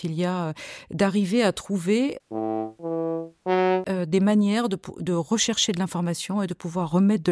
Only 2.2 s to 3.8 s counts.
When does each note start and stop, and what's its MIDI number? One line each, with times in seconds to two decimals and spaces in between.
2.31 2.64 45
2.81 3.23 52
3.46 3.78 54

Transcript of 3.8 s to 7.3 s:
euh, des manières de, de rechercher de l'information et de pouvoir remettre de